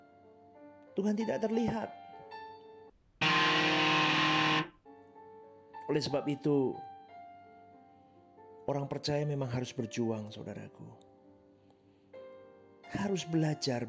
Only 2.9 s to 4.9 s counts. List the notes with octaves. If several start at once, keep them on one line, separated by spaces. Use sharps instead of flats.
D#3 F3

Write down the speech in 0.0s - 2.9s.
Tuhan tidak terlihat.